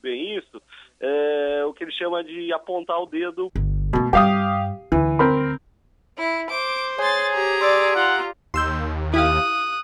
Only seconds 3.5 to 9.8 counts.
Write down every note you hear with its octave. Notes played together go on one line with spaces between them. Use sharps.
G1
B2 A3 A#3
G2 G3 G4 F5 D#6
D2 E3
C4 A#4 B5
E4
C5 D6
G#4 C#5 G#5 C6 A6
G4 A#5
D5 C6 E6 D7
F4 F#5
D#2 C6 E6 G6
E4 G4 F5 D#6 F#6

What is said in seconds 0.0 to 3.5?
bem isso, é, o que ele chama de apontar o dedo